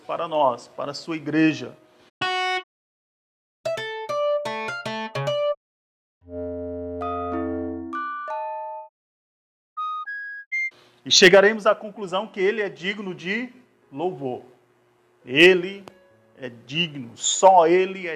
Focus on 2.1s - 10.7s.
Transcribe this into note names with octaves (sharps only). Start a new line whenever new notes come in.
F#4
E5
A4
D5
A3
F5
A3
C#3
D5
F2
F5 D#6
C4 E4
D6 F#6
D#5 A5
D#6
G#6
C7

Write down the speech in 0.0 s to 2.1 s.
para nós, para a sua igreja.